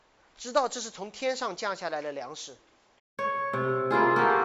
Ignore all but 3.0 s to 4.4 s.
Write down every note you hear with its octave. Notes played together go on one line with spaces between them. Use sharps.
C#5
C3
A#3 E4 F4 G#4
A#3 F#4 G4 A4